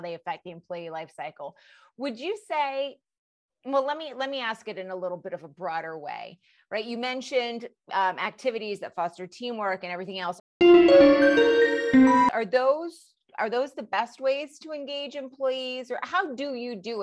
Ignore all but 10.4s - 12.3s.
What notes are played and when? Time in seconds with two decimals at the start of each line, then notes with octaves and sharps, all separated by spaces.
10.61 F4
10.74 E4
10.88 C#5
11.01 D4
11.22 G6
11.37 A#4
11.62 A#6
11.93 C4
12.07 B5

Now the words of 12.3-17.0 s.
Are those are those the best ways to engage employees or how do you do